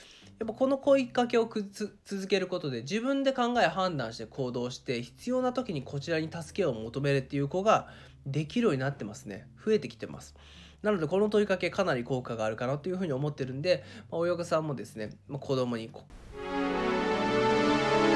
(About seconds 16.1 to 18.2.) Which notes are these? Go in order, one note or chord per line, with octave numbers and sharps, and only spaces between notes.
F#3 C#4 G#4
A2 F#3 B3 F#4 A4
G#3 D4 A4
B2 A3 D4 A4
C#3 G#3 D4 A4
G#3 C#4 E4 A4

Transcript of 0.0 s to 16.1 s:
やっぱこの声かけを続けることで自分で考え判断して行動して必要な時にこちらに助けを求めるっていう子ができるようになってますね増えてきてますなのでこの問いかけかなり効果があるかなというふうに思ってるんで、まあ、親御さんもですね、まあ、子供に